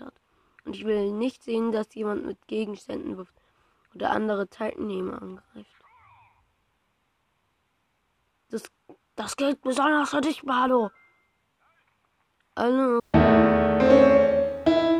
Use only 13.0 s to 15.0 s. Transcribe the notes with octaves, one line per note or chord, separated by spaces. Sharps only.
E2 D#3 A3 E4
C4
C#4
E4